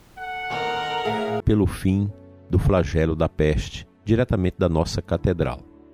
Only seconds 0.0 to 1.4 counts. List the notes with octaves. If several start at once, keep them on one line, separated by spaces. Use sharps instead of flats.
A4 F#5
D#3 C4 A#4 D#5
A2 G#4 E5 F5